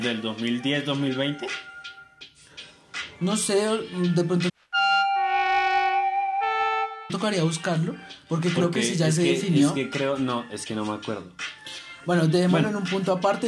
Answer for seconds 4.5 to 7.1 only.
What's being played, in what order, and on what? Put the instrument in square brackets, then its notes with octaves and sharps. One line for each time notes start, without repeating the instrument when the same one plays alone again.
[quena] G5 [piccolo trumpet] F6
[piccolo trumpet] F#4
A4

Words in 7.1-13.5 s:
tocaría buscarlo, porque creo que si ya se que- definió. Es que creo, no, es que no me acuerdo. Bueno, dejémoslo Bueno. en un punto aparte